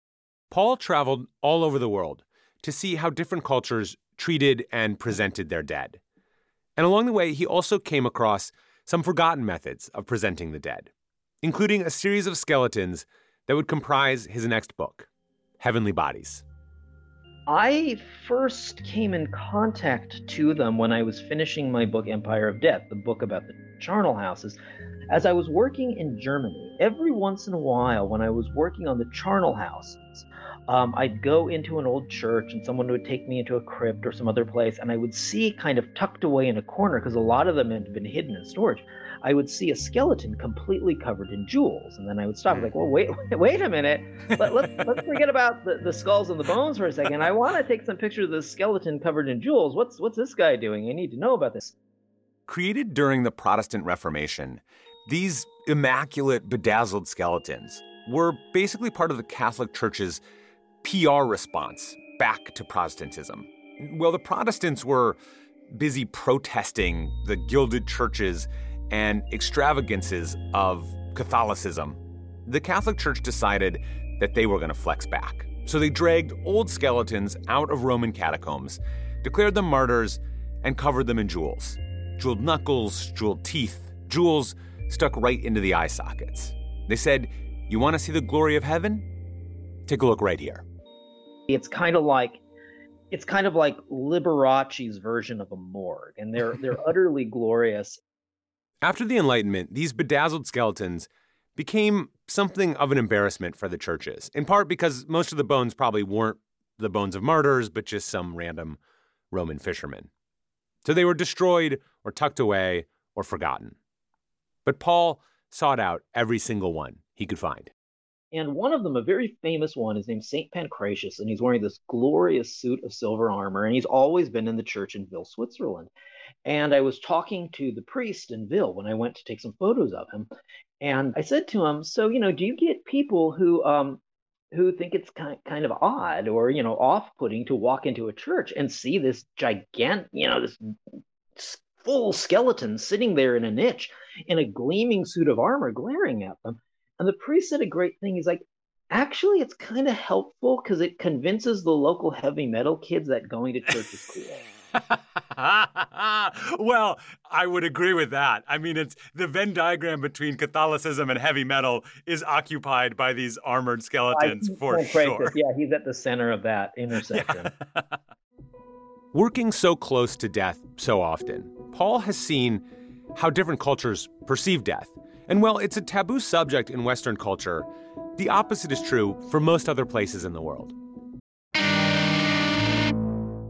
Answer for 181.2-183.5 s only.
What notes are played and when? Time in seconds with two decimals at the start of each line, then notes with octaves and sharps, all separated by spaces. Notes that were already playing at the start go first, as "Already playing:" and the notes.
181.55 G2 D#3 G3 D4 D#4
182.52 A1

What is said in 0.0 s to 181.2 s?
Paul traveled all over the world to see how different cultures treated and presented their dead. And along the way he also came across some forgotten methods of presenting the dead, including a series of skeletons that would comprise his next book, Heavenly Bodies. I first came in contact to them when I was finishing my book, Empire of Death, the book about the charnel houses. As I was working in Germany, every once in a while, when I was working on the charnel houses, um, I'd go into an old church and someone would take me into a crypt or some other place, and I would see kind of tucked away in a corner because a lot of them had been hidden in storage. I would see a skeleton completely covered in jewels, and then I would stop. Hmm. Like, well, wait, wait a minute. Let, let's, let's forget about the, the skulls and the bones for a second. I want to take some pictures of the skeleton covered in jewels. What's what's this guy doing? I need to know about this. Created during the Protestant Reformation, these immaculate, bedazzled skeletons were basically part of the Catholic Church's PR response back to Protestantism. Well, the Protestants were busy protesting the gilded churches and extravagances of Catholicism. The Catholic Church decided that they were going to flex back. So they dragged old skeletons out of Roman catacombs, declared them martyrs, and covered them in jewels jeweled knuckles, jeweled teeth, jewels stuck right into the eye sockets. They said, You want to see the glory of heaven? Take a look right here. It's kind of like it's kind of like Liberace's version of a morgue, and they're they're utterly glorious. After the Enlightenment, these bedazzled skeletons became something of an embarrassment for the churches, in part because most of the bones probably weren't the bones of martyrs, but just some random Roman fishermen. So they were destroyed or tucked away or forgotten. But Paul sought out every single one he could find. And one of them, a very famous one, is named St. Pancratius, and he's wearing this glorious suit of silver armor, and he's always been in the church in Wil, Switzerland. And I was talking to the priest in Wil when I went to take some photos of him, and I said to him, "So, you know, do you get people who um, who think it's kind kind of odd or you know off-putting to walk into a church and see this gigantic, you know, this full skeleton sitting there in a niche in a gleaming suit of armor, glaring at them?" And the priest said a great thing. He's like, actually, it's kind of helpful because it convinces the local heavy metal kids that going to church is cool. well, I would agree with that. I mean, it's the Venn diagram between Catholicism and heavy metal is occupied by these armored skeletons I, for sure. Yeah, he's at the center of that intersection. Yeah. Working so close to death so often, Paul has seen how different cultures perceive death. And while it's a taboo subject in Western culture, the opposite is true for most other places in the world.